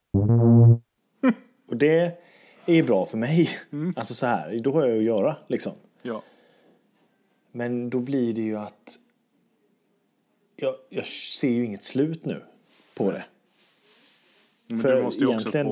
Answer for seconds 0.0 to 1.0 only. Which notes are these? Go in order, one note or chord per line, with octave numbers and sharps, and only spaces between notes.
G2
G#2
A#2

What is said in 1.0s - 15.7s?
Och det är ju bra för mig. Alltså så här, då har jag att göra liksom. Ja. Men då blir det ju att jag, jag ser ju inget slut nu på det. Men För du måste ju också egentligen få.